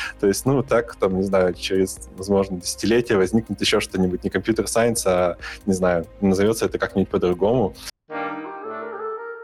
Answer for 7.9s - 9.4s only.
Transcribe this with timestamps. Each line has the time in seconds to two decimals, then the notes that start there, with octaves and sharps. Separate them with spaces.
8.11 G2 D#3 G3 A#3 D4
8.29 D#4
8.47 G4
8.64 A2 A3 D4 A4
8.82 A#4
8.93 G4
9.00 A4
9.18 A#4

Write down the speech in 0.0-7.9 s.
То есть, ну, так, там, не знаю, через, возможно, десятилетия возникнет еще что-нибудь, не компьютер-сайенс, а, не знаю, назовется это как-нибудь по-другому,